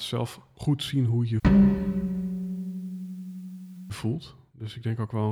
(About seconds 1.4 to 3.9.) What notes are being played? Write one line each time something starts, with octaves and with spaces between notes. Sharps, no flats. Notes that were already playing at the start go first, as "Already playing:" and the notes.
F#3 G3